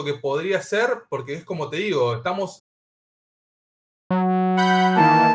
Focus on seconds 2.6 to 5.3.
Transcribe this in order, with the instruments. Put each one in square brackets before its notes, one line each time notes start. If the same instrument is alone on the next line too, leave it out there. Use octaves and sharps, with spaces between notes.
[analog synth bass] F#3
[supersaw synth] F#5 B5 G6
[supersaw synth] D#3 E3 A#3 [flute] A5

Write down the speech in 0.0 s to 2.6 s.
que podría ser, porque es como te digo, estamos